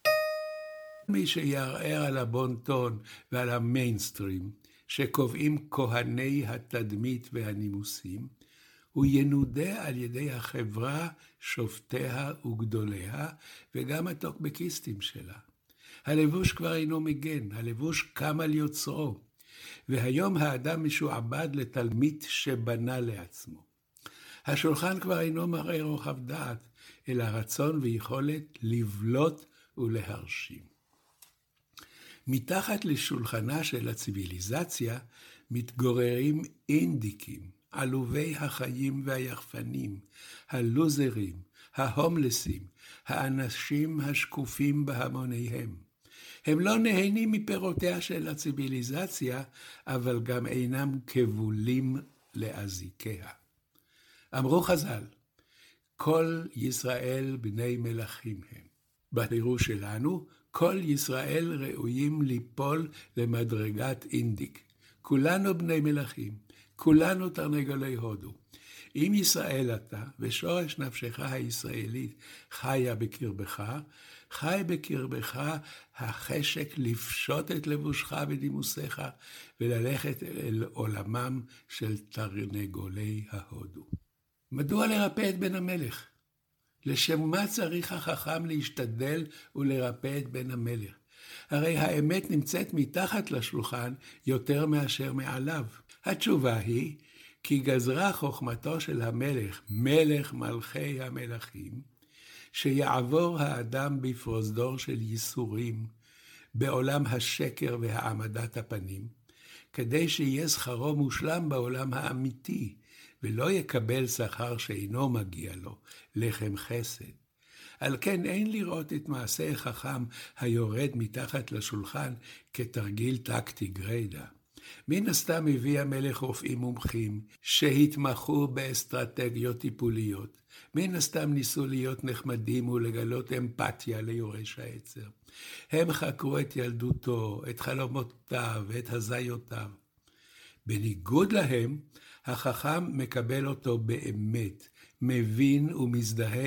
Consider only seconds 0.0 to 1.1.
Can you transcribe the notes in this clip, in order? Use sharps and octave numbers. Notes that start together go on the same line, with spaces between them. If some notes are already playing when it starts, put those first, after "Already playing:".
D#5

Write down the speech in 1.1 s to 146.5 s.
מי שיערער על הבון-טון ועל המיינסטרים, שקובעים כהני התדמית והנימוסים, הוא ינודה על ידי החברה, שופטיה וגדוליה, וגם הטוקבקיסטים שלה. הלבוש כבר אינו מגן, הלבוש קם על יוצרו, והיום האדם משועבד לתלמיד שבנה לעצמו. השולחן כבר אינו מראה רוחב דעת, אלא רצון ויכולת לבלוט ולהרשים. מתחת לשולחנה של הציוויליזציה מתגוררים אינדיקים, עלובי החיים והיחפנים, הלוזרים, ההומלסים, האנשים השקופים בהמוניהם. הם לא נהנים מפירותיה של הציוויליזציה, אבל גם אינם כבולים לאזיקיה. אמרו חז"ל, כל ישראל בני מלכים הם. בפירוש שלנו, כל ישראל ראויים ליפול למדרגת אינדיק. כולנו בני מלכים, כולנו תרנגולי הודו. אם ישראל אתה, ושורש נפשך הישראלית חיה בקרבך, חי בקרבך החשק לפשוט את לבושך ודימוסיך, וללכת אל עולמם של תרנגולי ההודו. מדוע לרפא את בן המלך? לשם מה צריך החכם להשתדל ולרפא את בן המלך? הרי האמת נמצאת מתחת לשולחן יותר מאשר מעליו. התשובה היא, כי גזרה חוכמתו של המלך, מלך מלכי המלכים, שיעבור האדם בפרוזדור של ייסורים, בעולם השקר והעמדת הפנים, כדי שיהיה שכרו מושלם בעולם האמיתי, ולא יקבל שכר שאינו מגיע לו, לחם חסד. על כן אין לראות את מעשה חכם היורד מתחת לשולחן כתרגיל טקטי גריידא. מן הסתם הביא המלך רופאים מומחים שהתמחו באסטרטגיות טיפוליות. מן הסתם ניסו להיות נחמדים ולגלות אמפתיה ליורש העצר. הם חקרו את ילדותו, את חלומותיו ואת הזיותיו. בניגוד להם, החכם מקבל אותו באמת, מבין ומזדהה